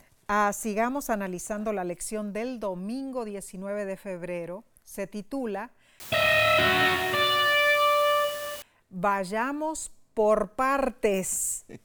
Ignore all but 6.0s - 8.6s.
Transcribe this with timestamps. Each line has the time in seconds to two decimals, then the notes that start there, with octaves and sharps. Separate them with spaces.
6.13 D#5 E5
6.59 F#4 E5
7.14 D5